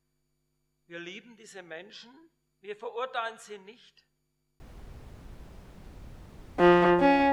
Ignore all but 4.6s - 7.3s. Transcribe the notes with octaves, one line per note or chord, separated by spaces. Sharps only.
F3
C#4